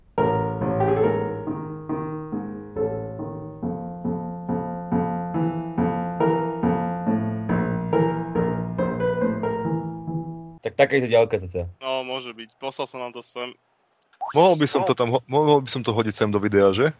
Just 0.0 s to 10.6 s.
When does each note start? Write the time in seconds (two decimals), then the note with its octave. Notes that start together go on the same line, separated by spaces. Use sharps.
0.18 A1 A#4
0.61 A1
0.80 G4
0.88 G#4
0.96 A4
1.03 G#2 A#4
1.47 D#3
1.89 D#3
2.32 G#2
2.76 A1 A4
3.19 D#3
3.63 F2
4.05 F2
4.49 F2
4.92 F2
5.34 E3
5.78 F2
6.20 E3 A#4
6.63 F2
7.06 A2
7.49 A#1
7.93 E3 A#4
8.35 A#1 A#4
8.78 A#1 C5
9.00 B4
9.14 B4
9.21 A2 C5
9.43 A#4
9.65 E3
10.07 E3